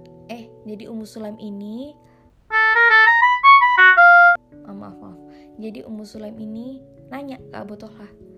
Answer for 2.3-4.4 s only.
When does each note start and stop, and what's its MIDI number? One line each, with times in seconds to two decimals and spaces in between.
2.52 2.73 69
2.75 2.87 70
2.90 3.06 69
3.07 3.18 82
3.22 3.35 83
3.44 3.57 85
3.62 3.76 83
3.78 3.90 66
3.97 4.31 77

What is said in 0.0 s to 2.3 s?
eh jadi Ummu Sulaim ini